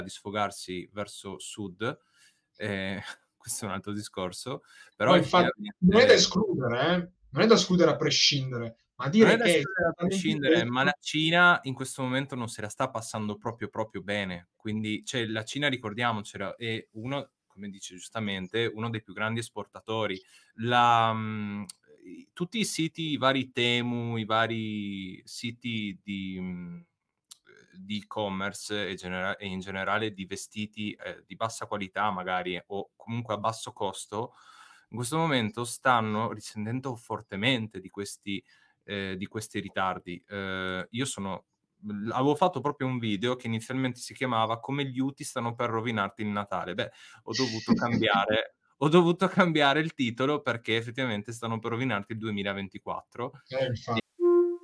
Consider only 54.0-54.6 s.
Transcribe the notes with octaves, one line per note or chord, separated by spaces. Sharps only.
F4